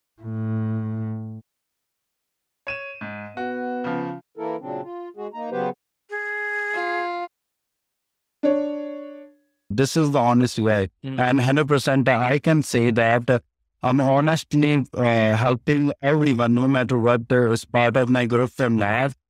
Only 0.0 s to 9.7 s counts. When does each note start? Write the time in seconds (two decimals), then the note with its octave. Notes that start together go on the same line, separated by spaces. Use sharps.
0.22 A2
2.67 C#5 D#7 E7
3.01 G#2
3.37 B3 F#4
3.84 C#3 F3
4.37 E3 A#3 E4 A4 A#4
4.60 A#2 C#3 F#3 C4 D4
4.82 F4
5.17 G#3 F#4 G#4
5.34 A#3 D#4 A#5
5.51 C#3 F#3 B3 G4 B4 C5
6.10 G#4
6.74 F4
8.43 D4 C#5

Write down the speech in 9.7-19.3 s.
This is the honest way. Mm. And 100% I can say that uh, I'm honestly uh, helping everyone, no matter what is part of my group and not,